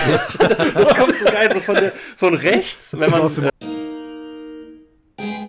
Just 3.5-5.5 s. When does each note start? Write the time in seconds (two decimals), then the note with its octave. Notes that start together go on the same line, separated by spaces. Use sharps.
3.61 A#3 D#4
5.18 G#3 B3 G#4 G5